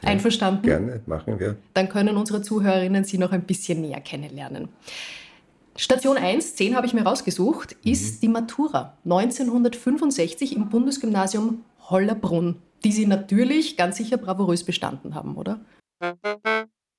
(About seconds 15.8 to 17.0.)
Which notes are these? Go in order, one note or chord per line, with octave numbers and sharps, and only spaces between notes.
F3
G#3
A3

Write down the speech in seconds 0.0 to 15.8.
Einverstanden? Gerne, machen wir. Dann können unsere Zuhörerinnen Sie noch ein bisschen näher kennenlernen. Station 1, 10 habe ich mir rausgesucht, ist die Matura 1965 im Bundesgymnasium Hollerbrunn, die Sie natürlich ganz sicher bravourös bestanden haben, oder?